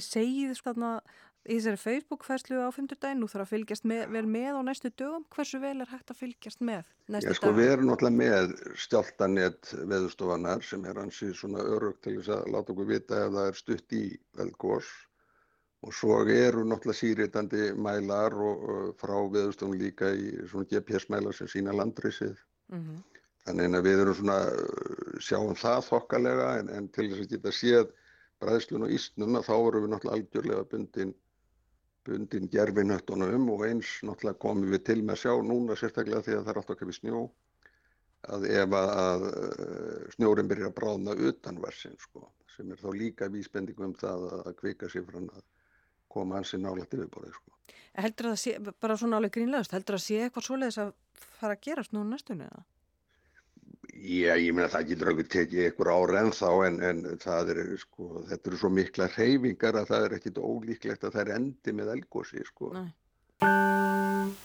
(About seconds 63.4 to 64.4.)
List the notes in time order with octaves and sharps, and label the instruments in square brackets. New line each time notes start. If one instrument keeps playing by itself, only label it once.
[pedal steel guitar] G3 [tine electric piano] A5 F#6 G6